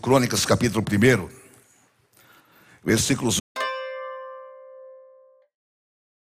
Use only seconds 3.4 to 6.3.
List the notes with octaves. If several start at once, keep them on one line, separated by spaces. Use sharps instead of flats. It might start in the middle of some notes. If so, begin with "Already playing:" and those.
C5 D5